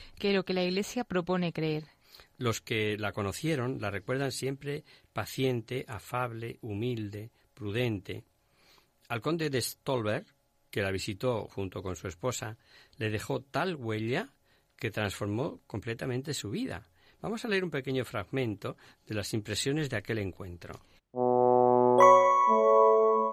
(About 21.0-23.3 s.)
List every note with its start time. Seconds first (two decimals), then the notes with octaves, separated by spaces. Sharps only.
21.16 B2
21.98 C#5 B5 C#6
22.50 A3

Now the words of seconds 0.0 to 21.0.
que lo que la Iglesia propone creer. Los que la conocieron la recuerdan siempre paciente, afable, humilde, prudente. Al conde de Stolberg, que la visitó junto con su esposa, le dejó tal huella que transformó completamente su vida. Vamos a leer un pequeño fragmento de las impresiones de aquel encuentro.